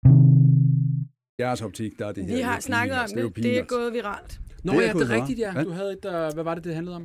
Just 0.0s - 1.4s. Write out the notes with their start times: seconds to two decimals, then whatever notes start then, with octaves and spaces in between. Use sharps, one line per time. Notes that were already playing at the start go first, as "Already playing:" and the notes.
0.05 C3 D#3